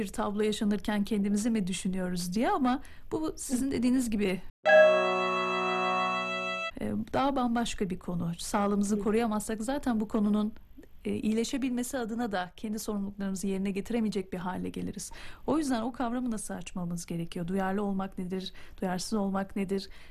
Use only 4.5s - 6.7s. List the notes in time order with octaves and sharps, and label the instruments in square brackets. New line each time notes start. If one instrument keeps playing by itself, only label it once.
[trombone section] B2 F#3 [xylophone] D#5 G5 G#6 [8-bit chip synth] E5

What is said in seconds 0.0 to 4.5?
bir tablo yaşanırken kendimizi mi düşünüyoruz diye ama bu sizin dediğiniz gibi